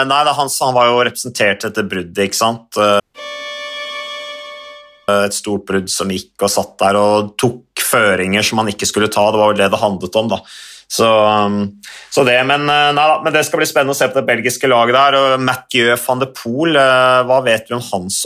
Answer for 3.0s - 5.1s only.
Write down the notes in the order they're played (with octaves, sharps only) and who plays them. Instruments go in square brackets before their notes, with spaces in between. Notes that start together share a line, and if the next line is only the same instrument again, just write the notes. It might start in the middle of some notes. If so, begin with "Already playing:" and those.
[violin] D5 C#6